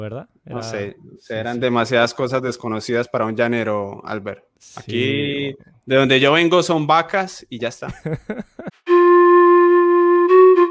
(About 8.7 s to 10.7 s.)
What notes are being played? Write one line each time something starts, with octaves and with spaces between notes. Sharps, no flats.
F4
F#4
F4